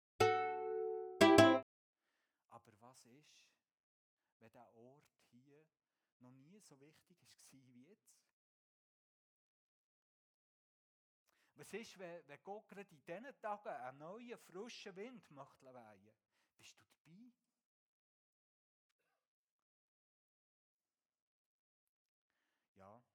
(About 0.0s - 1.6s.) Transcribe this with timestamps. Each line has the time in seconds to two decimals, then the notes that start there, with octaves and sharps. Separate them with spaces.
0.20 F#4 A4
1.21 E4 G4
1.38 C4 E4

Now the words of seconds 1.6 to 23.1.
Aber was ist, wenn der Ort hier noch nie so wichtig war wie jetzt? Was ist, wenn Gott gerade in diesen Tagen einen neuen, frischen Wind macht wehen? Bist du dabei? Ja,